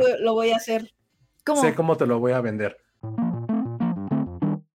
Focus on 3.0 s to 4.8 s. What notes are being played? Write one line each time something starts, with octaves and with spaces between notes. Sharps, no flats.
A2
F3 A#3
A#2
A3 C4
A#2
F3 A#3
G2
D3 A3 C4
F2
D#3 G3 D4